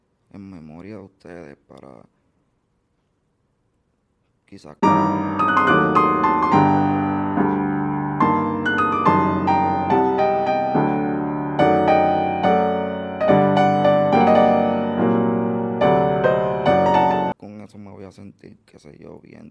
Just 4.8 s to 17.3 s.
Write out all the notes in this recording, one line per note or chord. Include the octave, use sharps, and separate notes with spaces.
A1 G2 D#3 G3 A#5 D6
D#6
F#6
C6 D#6
D#2 D#3 F#3 A3 D6 F#6
C6 D#6
A5 C6
C6
G1 G2 D3 G5 A#5
D2 D3 G3
G2 D#3 G3 A#3 A5 C6
F#6
D#6
D6
F#1 F#2 D#3 G3 A5 C6
G5 A#5
C2 C3 G3 F#5 A5
D#5 G5
D#5 G5
D2 D3 F#3 A3
F#2 D#3 F#3 A3 D5 F#5
D#5 G5
F#2 F#3 A3 D5 F#5
D#5
G2 D3 G3 D5 F#5
D5 F#5
D5 F#5
G2 F#3 A#3 G5
F#5
D#5
D5 F#5
C2 A#2 F#3 A#3
D2 C3 F#3 A3 D5 F#5
C5 D#5
F#1 F#2 F#3 D5 F#5
A#5
F#5 A5
A5